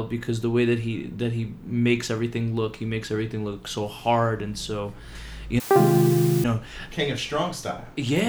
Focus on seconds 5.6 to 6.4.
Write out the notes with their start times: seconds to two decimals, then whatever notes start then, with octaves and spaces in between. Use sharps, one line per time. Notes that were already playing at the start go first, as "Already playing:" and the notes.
5.71 G4
5.75 C3 D#3 G#3 F4